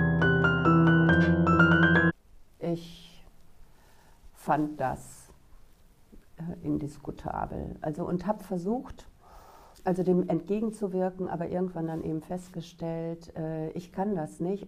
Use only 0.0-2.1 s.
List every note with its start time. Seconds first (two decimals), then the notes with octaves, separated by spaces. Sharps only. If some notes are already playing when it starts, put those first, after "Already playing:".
Already playing: E2 C3 G#6
0.22 C3 F#6
0.44 F6
0.65 E3 E6
0.87 F#6
1.09 F2 G6
1.47 E6
1.53 E3
1.59 F6
1.71 F#6
1.83 G6
1.95 E3 G#6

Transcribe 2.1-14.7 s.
ich fand das äh, indiskutabel. Also und habe versucht, also dem entgegenzuwirken, aber irgendwann dann eben festgestellt, äh, ich kann das nicht.